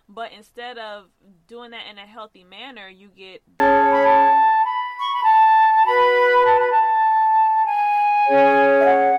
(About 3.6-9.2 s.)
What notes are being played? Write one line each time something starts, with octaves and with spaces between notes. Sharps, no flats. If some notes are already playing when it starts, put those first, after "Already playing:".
Already playing: C#4 G#4 C#5 A5
B5
A5
B5
C#6
B5
A5
F#4 B4 B5
A5
B5
A5
G#5
C#4 G#4 C#5
E5
F#5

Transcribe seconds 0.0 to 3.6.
But instead of doing that in a healthy manner, you get